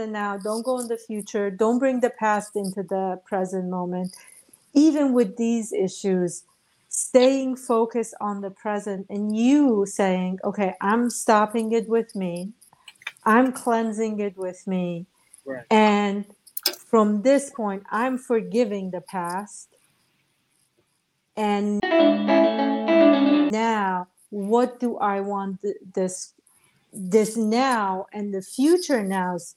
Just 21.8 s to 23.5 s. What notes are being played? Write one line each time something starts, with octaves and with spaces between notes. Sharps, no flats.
F#4
E4
G#2 D4
C#4 E4
A3
C#4
G#2 E4
D4
C#4
D4
F#3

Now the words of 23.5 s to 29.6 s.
now, what do I want th- this this now and the future nows